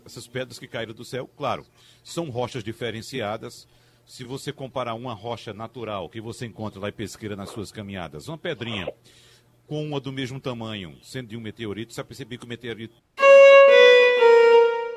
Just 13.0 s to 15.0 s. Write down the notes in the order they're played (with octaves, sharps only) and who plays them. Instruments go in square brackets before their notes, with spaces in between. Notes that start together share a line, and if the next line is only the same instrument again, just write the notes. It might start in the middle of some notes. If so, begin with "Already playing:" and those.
[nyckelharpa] C#5
B4
A#4